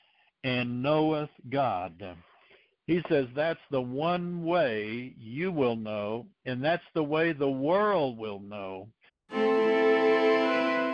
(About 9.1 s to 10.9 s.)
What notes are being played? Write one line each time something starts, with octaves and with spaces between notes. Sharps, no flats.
A3 C4 A4
C4 E4
B4